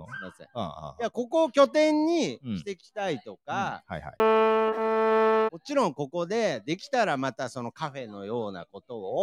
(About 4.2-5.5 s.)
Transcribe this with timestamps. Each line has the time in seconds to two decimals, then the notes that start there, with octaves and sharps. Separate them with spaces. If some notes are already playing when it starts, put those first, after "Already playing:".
Already playing: A3
4.75 A3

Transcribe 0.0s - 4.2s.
すいません。いあああや、ここを拠点にうんしていきたいとか、はいはい。